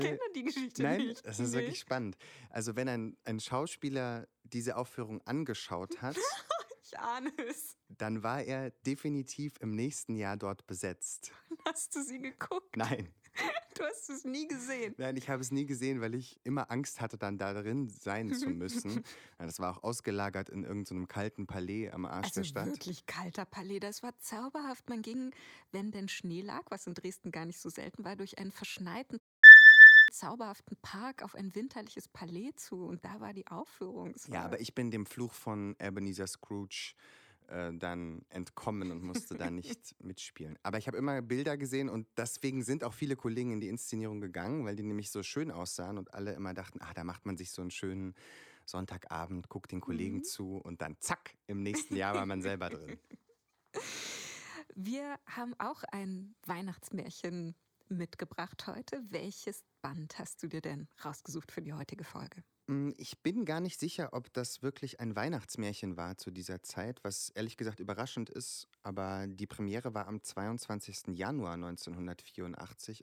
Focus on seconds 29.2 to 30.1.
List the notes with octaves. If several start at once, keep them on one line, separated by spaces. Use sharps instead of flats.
A6